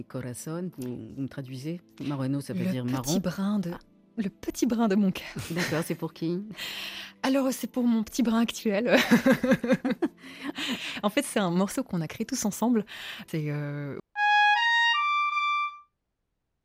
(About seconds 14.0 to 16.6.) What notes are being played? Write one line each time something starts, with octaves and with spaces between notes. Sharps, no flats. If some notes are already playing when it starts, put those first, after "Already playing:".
G#5
A#5
D6
D6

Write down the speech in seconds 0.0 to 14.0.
corazón. Vous, me traduisez Moreno, ça veut dire marron. Brin de, Le petit brin de mon cœur. D'accord, c'est pour qui Alors, c'est pour mon petit brin actuel. en fait, c'est un morceau qu'on a créé tous ensemble. C'est euh,